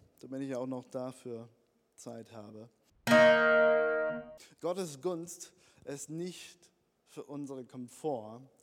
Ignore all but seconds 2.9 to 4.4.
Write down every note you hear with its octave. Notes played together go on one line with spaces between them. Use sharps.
D#3 A#3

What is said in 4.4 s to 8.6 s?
Gottes Gunst ist nicht für unseren Komfort,